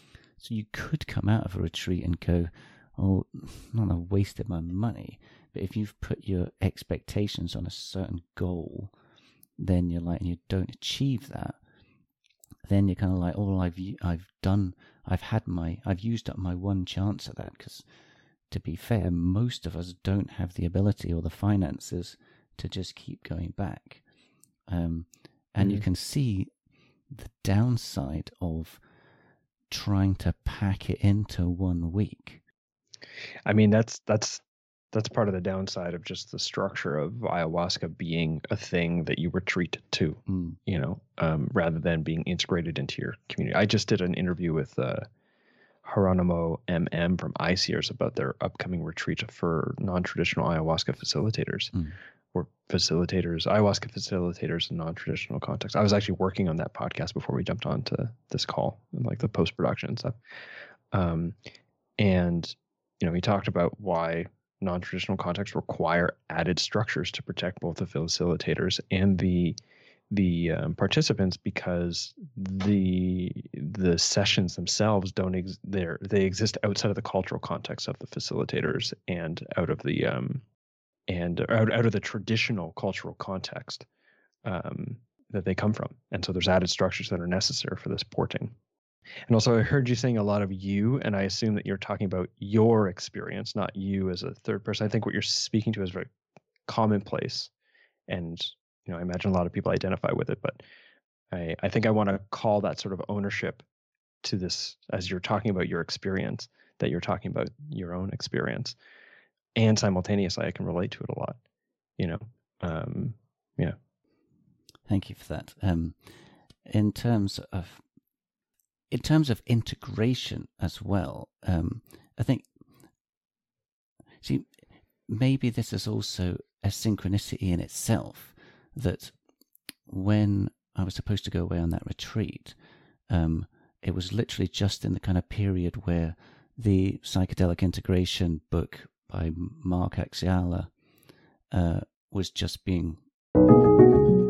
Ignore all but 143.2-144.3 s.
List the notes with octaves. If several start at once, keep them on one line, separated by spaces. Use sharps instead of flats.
B1 B4
B2 A#3 G#4
B1 G#4
B2 A#3 F#4
C#2 G#4
B2 F#3